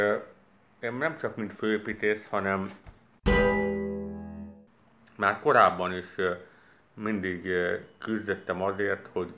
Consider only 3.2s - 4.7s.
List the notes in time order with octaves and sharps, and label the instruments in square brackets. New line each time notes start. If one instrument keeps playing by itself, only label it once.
[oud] E2 G4 B4 [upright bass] G#3